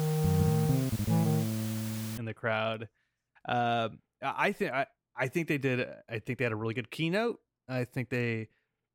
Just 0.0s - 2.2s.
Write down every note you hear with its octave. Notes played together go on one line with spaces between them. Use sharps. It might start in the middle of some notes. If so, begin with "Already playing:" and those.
Already playing: D#3
F#2
G#2
A2
C3
A2
G#2
A2 E3
D#3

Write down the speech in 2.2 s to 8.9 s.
in the crowd Uh, Uh, I think I, I think they did. Uh, I think they had a really good keynote. I think they